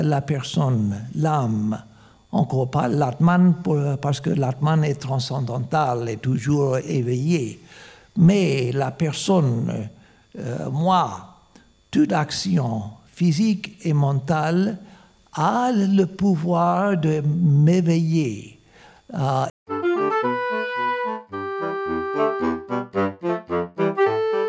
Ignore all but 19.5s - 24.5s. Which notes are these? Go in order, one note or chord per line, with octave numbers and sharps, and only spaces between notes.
G2 A4
F4
D3 A3 G4
A4
B2 B4
A3
B2
A3
G2 G4
E3 G3
E2
D3 A3
E2
B2 G3
G2
F3 A3
F2
E3 G3
G4
A2 A4
G3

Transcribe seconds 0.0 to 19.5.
la personne, l'âme. Encore pas l'atman parce que l'atman est transcendantal et toujours éveillé. Mais la personne, euh, moi, toute action physique et mentale a le pouvoir de m'éveiller euh,